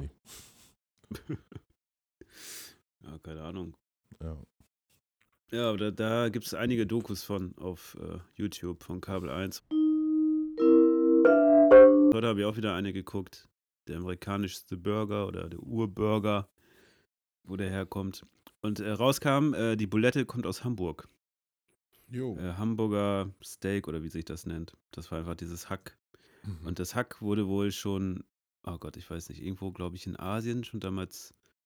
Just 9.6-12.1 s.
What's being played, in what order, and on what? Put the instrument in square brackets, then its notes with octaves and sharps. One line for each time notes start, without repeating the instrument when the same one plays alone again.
[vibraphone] D#4
C4 E4 A#4
[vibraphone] D4 E5 F5 [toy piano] B4
[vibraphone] D4 [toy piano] G4 C5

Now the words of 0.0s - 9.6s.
ich nicht. Ja, keine Ahnung. Ja. Ja, aber da, da gibt es einige Dokus von auf äh, YouTube von Kabel 1.